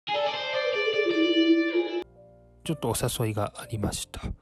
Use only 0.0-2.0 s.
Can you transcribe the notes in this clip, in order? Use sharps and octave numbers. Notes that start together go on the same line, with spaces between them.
G#4
A4 D5
D5
C5
C5 D5
B4
G#4 D5
A4
G#4 D5
F4
E4 D5
F4
E4
F4 G#4
E4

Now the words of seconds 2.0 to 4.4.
ちょっとお誘いがありました。